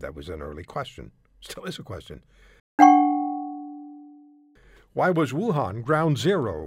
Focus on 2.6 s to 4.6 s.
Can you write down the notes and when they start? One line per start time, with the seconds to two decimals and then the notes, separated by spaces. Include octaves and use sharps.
2.79 D4 F#5 G5 C#6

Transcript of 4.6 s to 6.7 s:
Why was Wuhan ground zero?